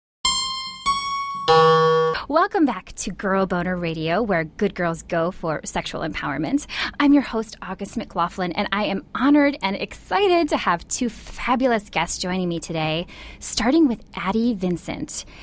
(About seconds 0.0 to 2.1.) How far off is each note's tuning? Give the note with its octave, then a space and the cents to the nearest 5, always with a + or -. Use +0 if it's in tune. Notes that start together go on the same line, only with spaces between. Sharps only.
C6 +15
C#6 +5
E3 -45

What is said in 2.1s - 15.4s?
Welcome back to Girl Boner Radio, where good girls go for sexual empowerment. I'm your host, August McLaughlin, and I am honored and excited to have two fabulous guests joining me today, starting with Addie Vincent.